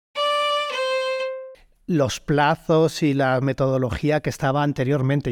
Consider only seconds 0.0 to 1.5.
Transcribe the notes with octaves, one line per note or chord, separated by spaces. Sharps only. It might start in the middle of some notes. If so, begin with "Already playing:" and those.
D5
C5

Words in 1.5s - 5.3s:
los plazos y la metodología que estaba anteriormente.